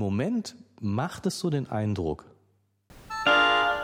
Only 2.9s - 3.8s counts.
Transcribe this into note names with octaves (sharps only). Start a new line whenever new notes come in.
A5 E6
D4 F4 G#4 A#4 F5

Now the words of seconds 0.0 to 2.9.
Moment macht es so den Eindruck,